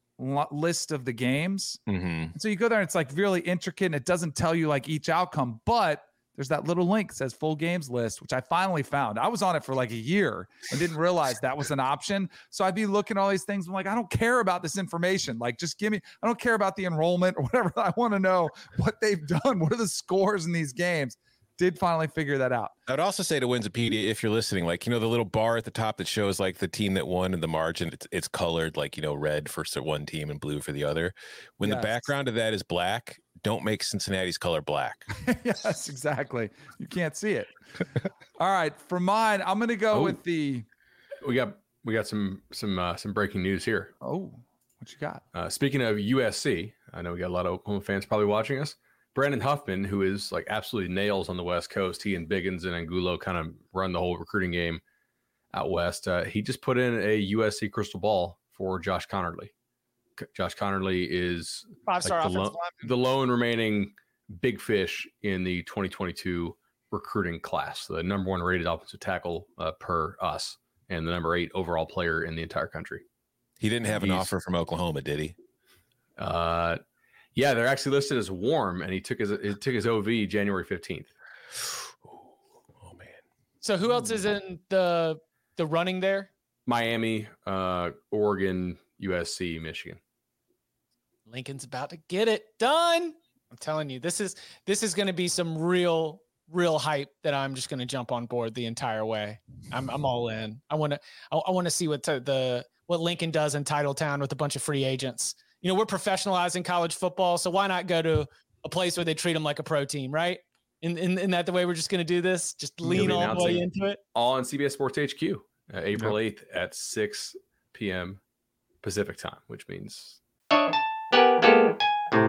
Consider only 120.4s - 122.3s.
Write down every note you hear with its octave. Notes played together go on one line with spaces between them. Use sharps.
D4 C#5 D#5 E5
A5
B3 G4 A#4 F#5 G#5
G#3 A#3 B3 F4 G4 A4
G#5
A2 C3